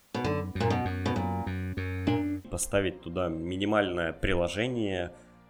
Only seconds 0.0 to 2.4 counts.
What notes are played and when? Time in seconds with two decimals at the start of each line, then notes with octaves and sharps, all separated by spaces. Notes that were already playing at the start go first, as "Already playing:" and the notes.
0.14 B2
0.24 F#2 D3
0.55 F#2
0.60 A#2
0.70 B2
0.85 F#2
1.06 B2
1.16 F#2 A#2
1.46 F#2
1.77 F#2
2.07 A#2 D4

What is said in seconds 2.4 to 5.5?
поставить туда минимальное приложение,